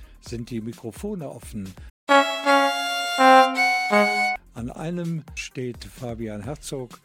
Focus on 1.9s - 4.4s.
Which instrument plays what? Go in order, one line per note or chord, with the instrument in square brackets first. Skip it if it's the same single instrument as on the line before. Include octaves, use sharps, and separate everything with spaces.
[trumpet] C#4 [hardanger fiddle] E5
[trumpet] C#4 [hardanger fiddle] F5
[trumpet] C4
[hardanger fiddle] F#5
[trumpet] G#3 [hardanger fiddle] F#5